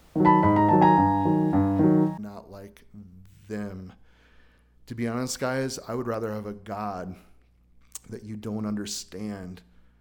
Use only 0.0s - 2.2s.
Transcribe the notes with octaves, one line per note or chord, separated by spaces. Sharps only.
D#3 F#3
A5 B5
G#2 B5
A#5
D#3 F#3 A5
G#5 A#5
G2
D#3 F#3
G2
D#3 F#3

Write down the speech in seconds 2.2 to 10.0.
not like them? To be honest, guys, I would rather have a God that you don't understand,